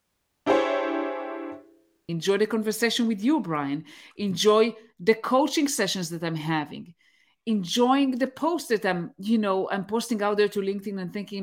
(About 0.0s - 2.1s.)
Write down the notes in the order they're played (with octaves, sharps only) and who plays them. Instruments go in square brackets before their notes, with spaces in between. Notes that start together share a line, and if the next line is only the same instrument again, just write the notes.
[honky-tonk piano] D4 E4 G4 G#4 C5 C#5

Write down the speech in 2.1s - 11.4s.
Enjoy the conversation with you, Brian. Enjoy the coaching sessions that I'm having enjoying the post that I'm, you know, I'm posting out there to LinkedIn and thinking